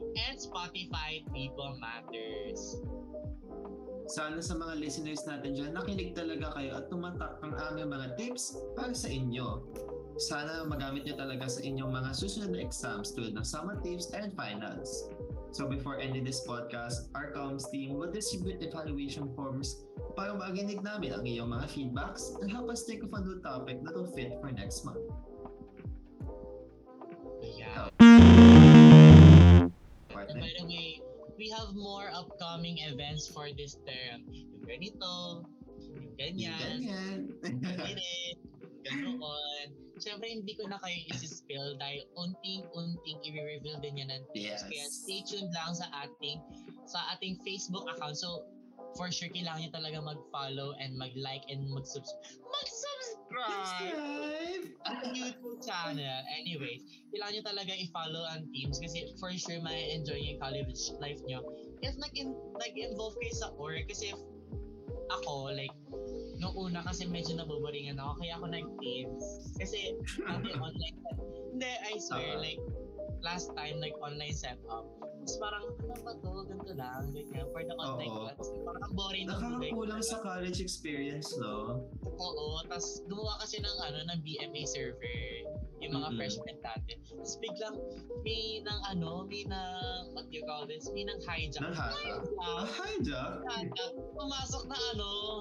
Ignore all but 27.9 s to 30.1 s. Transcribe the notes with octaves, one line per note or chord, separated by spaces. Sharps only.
A#3
F2
A#3
D#3
A#3
D#3
F2